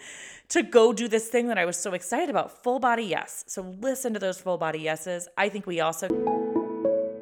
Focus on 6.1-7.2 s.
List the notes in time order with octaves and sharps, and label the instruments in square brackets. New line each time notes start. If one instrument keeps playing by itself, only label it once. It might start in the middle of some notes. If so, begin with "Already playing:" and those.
Already playing: [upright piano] A3 B3 [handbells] E4
[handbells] G#5
E4
C#5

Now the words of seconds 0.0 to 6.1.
to go do this thing that I was so excited about. Full body yes. So listen to those full body yeses. I think we also